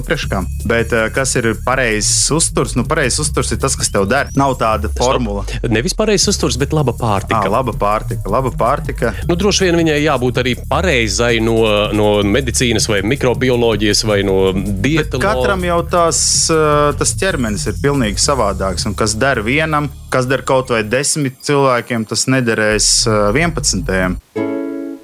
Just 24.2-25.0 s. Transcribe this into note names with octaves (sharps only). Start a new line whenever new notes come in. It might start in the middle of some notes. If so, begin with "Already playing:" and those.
C#4 E4 G#4 A4